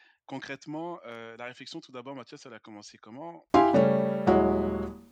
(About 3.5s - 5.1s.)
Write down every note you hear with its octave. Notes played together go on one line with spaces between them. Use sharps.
E4 G4 F5 G#5 C6
C#3 G3 A3 C#4
D#1 F#3 G#3 E4 F#4